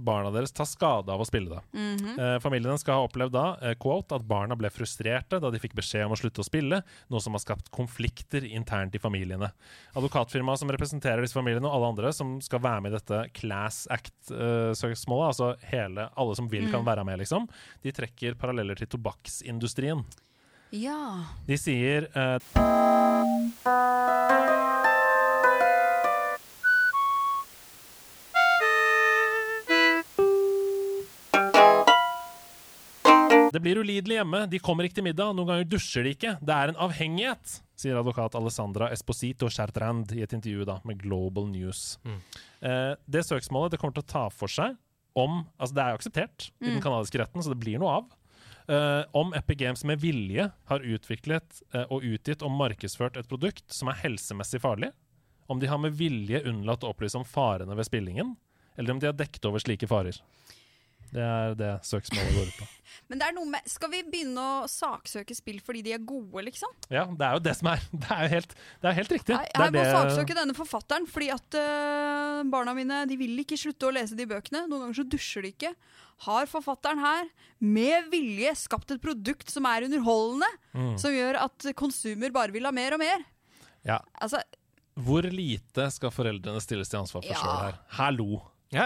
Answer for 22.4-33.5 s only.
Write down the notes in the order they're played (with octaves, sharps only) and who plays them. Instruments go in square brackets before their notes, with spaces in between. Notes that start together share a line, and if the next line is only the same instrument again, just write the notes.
[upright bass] A#3 [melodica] C4 E4 G#4 [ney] D#5 [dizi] G5
[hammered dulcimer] B3
E5
C4
D#5
A5
B4
F5
D5
[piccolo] F#6
C#6
[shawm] F5 [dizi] F#5
[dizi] A4 [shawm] D#5
[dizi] E4 [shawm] B4
[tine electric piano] G4
[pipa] G3
E3 G#3 C4 G#4
F5 B5
C4 D#4 C5
A#3 D4